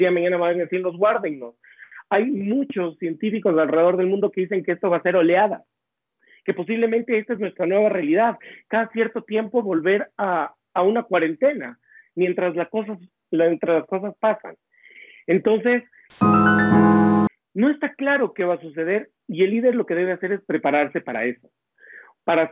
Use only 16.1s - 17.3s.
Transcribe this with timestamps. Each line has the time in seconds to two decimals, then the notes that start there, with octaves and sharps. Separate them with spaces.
16.21 G#2 E3 G#3 D#6
16.33 E6
16.46 F#6
16.59 A6
16.71 G#2 E3 G#3